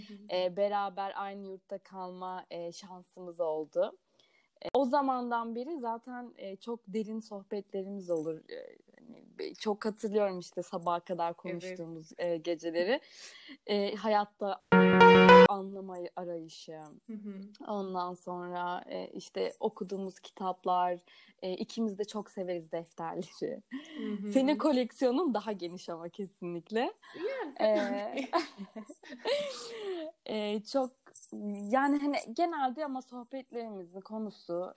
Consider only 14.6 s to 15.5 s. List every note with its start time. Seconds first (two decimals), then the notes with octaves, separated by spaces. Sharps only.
14.72 F#3 A#4
14.93 F#3
15.00 A#4
15.15 F#3
15.29 B4